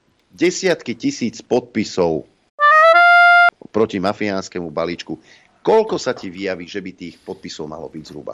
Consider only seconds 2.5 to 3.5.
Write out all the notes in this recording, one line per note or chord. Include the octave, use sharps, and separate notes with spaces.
D5
D#5
E5
F5